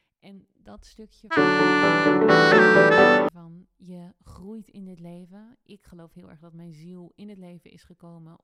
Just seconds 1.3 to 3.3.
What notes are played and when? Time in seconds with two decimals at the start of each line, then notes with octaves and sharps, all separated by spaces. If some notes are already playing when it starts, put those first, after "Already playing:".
1.31 E4
1.36 D3 F#3 D4
1.59 D3 F#3
1.82 E3 G3
2.06 D3 F#3
2.21 A3
2.28 E3 G3 F#4
2.52 F#3 A3 A4
2.59 G4
2.75 E3 G3
2.91 A4
2.98 G3 B3